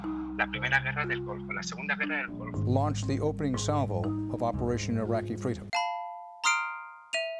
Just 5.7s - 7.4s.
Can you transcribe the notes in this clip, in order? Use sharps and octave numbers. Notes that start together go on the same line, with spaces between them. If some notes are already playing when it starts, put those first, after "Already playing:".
F5 A5 B5
A#5 C6 D#6 F6 C7 D7
E5 D#7 F7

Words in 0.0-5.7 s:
la primera guerra del Golfo, la segunda guerra del Golfo. Launched the opening salvo of Operation Iraqi Freedom.